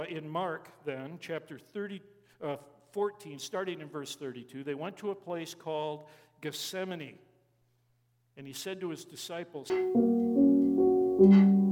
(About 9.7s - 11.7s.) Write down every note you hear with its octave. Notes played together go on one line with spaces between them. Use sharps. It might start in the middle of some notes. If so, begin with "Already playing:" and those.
Already playing: F#4
A#3
C#4
F#4
G3